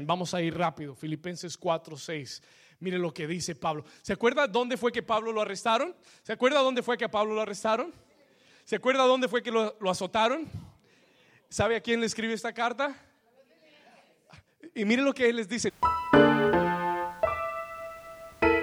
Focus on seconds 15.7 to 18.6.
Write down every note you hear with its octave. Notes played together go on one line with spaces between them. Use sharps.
B5 E6
D3 A#3 D4 G#4 D5 F#6
F3
E5 D6
E4 A4 A#4 B6 D#7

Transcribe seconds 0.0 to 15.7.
Vamos a ir rápido. Filipenses 4, 6. Mire lo que dice Pablo. ¿Se acuerda dónde fue que Pablo lo arrestaron? ¿Se acuerda dónde fue que a Pablo lo arrestaron? ¿Se acuerda dónde fue que lo, azotaron? ¿Sabe a quién le escribe esta carta? Y mire lo que él les dice.